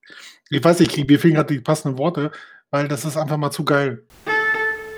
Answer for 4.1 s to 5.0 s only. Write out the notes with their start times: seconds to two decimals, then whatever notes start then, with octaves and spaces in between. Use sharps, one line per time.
4.27 A4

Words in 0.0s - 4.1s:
ich weiß nicht, mir fehlen gerade die passenden Worte, weil das ist einfach mal zu geil.